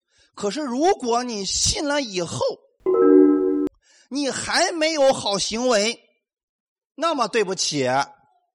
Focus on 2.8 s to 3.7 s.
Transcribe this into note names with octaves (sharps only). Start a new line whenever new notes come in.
F#4
A#4
D4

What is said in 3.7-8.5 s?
你还没有好行为。那么对不起，